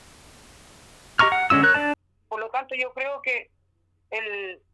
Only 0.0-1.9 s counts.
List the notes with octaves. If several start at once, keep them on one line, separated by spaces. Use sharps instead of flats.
G4 D#5 A#5 C#6 F6
F#5
D3 G#3 C#4 F4 E6
A#4 C#5 F#6
D4 D5 A5